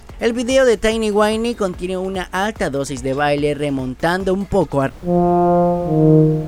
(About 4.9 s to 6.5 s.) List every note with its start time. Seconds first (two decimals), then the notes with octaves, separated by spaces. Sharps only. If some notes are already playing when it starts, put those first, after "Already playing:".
5.05 F3
5.86 D#3